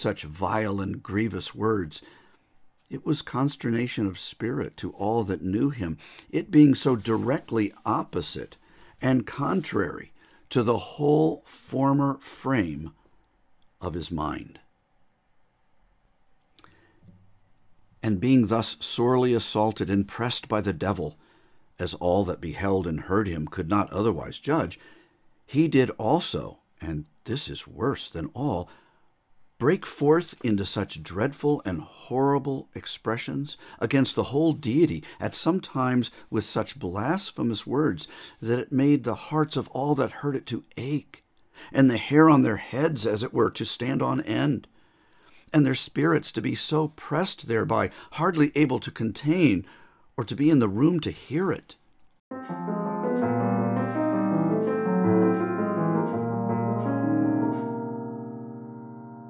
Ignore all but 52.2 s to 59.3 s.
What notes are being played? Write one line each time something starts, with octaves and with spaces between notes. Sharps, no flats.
C4
F3
G#3
F3
B3
A#2
G3
A#2
C4
D#4
G3
E3
A3
C4
F#3
A2
C4
F4
G#3
E3
A#3
A#2
G3
A#2
G#3
C#4
D#3
C3
A#3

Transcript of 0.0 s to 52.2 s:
such vile and grievous words. It was consternation of spirit to all that knew him, it being so directly opposite and contrary to the whole former frame of his mind. And being thus sorely assaulted and pressed by the devil, as all that beheld and heard him could not otherwise judge, he did also, and this is worse than all, break forth into such dreadful and horrible expressions against the whole deity, at some times with such blasphemous words, that it made the hearts of all that heard it to ache, and the hair on their heads, as it were, to stand on end, and their spirits to be so pressed thereby, hardly able to contain or to be in the room to hear it,